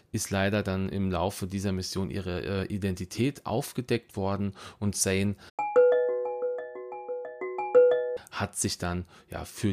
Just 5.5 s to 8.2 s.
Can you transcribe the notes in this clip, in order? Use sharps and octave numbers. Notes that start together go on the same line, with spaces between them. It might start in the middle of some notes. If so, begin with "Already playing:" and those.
G#5
B4
D#5
F#4
G#5
B4
D#5
F#4
G#5
B4
D#5
F#4
G#5
B4
D#5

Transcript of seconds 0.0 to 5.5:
ist leider dann im Laufe dieser Mission ihre äh, Identität aufgedeckt worden und Sane